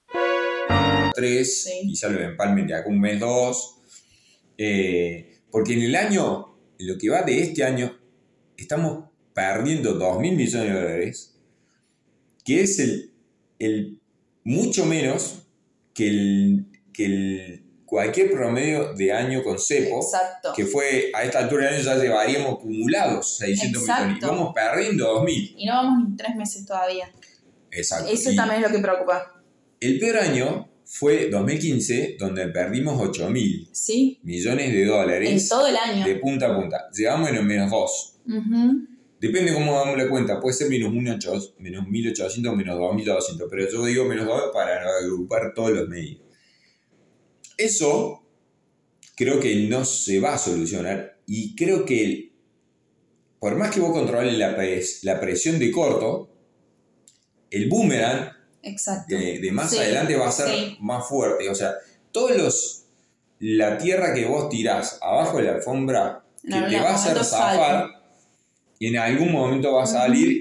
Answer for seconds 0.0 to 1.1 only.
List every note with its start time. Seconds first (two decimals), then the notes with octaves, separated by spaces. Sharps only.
0.14 F4 B4 C#5
0.70 G1 A#3 C#4 D4 A#5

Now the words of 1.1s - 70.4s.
3, Sí. quizá lo empalmen de acá un mes, dos. Eh, porque en el año, en lo que va de este año, estamos perdiendo 2 mil millones de dólares, que es el, el mucho menos que el, que el cualquier promedio de año con cepo, Exacto. que fue a esta altura del año ya llevaríamos acumulados 600 millones, y vamos perdiendo 2 mil. Y no vamos ni tres meses todavía. Exacto. Eso Y también es lo que preocupa. El peor año fue 2015, donde perdimos 8 mil Sí. millones de dólares En todo el año. de punta a punta. Llegamos en menos 2. Ujú. Depende cómo damos la cuenta, puede ser menos 1.800, menos 1.800, menos 2.200, pero yo digo menos 2 para agrupar todos los medios. Eso creo que no se va a solucionar y creo que por más que vos controles la, pres- la presión de corto, el boomerang Exacto. de, de más Sí, adelante va a ser sí. más fuerte. O sea, todos los la tierra que vos tirás abajo de la alfombra que te va a hacer zafar, en algún momento va a salir